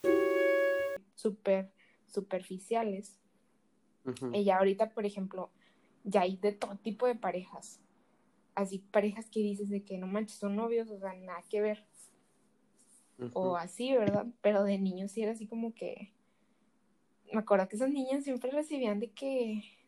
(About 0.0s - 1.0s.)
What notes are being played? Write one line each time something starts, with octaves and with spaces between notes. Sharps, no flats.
E4 F#4 G4 C#5